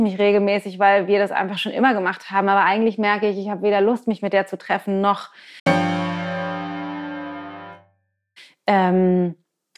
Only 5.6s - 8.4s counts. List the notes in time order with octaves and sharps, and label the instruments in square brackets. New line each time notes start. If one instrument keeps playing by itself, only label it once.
[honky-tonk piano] G2 F3 C#5 G5 C#7